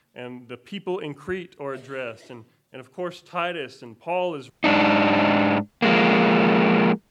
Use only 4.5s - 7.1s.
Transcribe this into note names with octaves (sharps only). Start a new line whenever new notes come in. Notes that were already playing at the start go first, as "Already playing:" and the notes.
G#2 D4 D#4
F3 G#3 A#3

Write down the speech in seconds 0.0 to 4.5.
and the people in Crete are addressed, and, and of course Titus, and Paul is